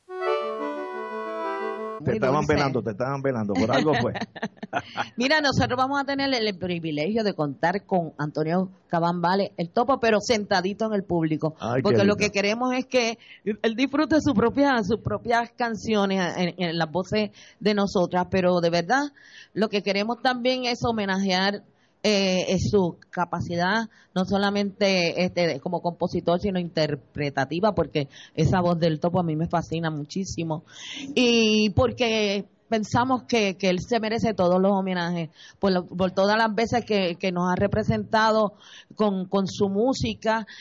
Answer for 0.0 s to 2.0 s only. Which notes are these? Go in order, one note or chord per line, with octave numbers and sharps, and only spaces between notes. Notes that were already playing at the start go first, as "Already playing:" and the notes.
F#4
E5
A4 D5
A3
D4 B4
F#4
A3
A3
E4
G4
A3
A3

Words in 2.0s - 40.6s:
Muy estaban dulce. velando, te estaban velando, por algo fue. Mira, nosotros vamos a tener el, privilegio de contar con Antonio Cabán Vale, el topo, pero sentadito en el público. Ay, porque lo que queremos es que él disfrute su propia, sus propias canciones en, en las voces de nosotras, pero de verdad lo que queremos también es homenajear eh, su capacidad no solamente este como compositor sino interpretativa porque esa voz del topo a mí me fascina muchísimo y porque pensamos que, que él se merece todos los homenajes por, lo- por todas las veces que, que nos ha representado con, con su música